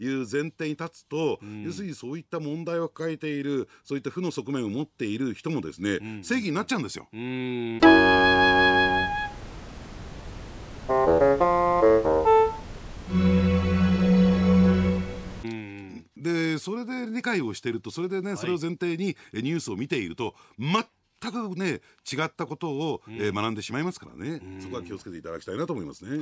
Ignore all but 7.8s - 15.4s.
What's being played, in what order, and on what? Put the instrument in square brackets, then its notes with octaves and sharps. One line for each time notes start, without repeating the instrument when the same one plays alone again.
[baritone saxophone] F#2 [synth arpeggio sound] E4 [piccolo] G#5
[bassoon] C3
E2
C#3
F3
A2
D#2
A4
[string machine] F2 F#3 B4 C#6 E6